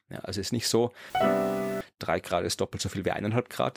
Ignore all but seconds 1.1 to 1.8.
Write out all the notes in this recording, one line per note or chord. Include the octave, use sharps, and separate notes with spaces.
F#5
C3 G3 B3 D4 E5